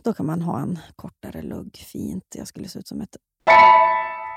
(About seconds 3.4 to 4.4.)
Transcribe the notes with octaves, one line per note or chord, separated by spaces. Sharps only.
E5 A5 B5 A6 B6 C#7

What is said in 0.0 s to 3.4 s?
Då kan man ha en kortare lugg. Fint. Jag skulle se ut som ett